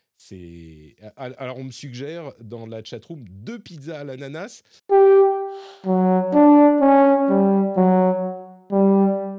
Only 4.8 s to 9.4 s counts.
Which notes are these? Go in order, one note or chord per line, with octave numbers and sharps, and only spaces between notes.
G4
F#3
D4
C#4
G3
F#3
G3